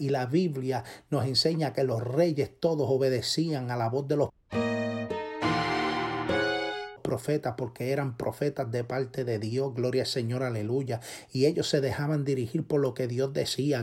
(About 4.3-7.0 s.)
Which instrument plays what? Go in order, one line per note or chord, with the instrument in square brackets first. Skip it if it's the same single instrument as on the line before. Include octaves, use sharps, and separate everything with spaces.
[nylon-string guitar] A2 A#3 [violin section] D#5
[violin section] D#4 [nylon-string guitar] A4
[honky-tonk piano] D#2 A#2 E3 [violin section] G4 F#5 C6
[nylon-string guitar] E4 C5 C#5 [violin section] G#4 F#5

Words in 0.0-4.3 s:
Y la Biblia nos enseña que los reyes todos obedecían a la voz de los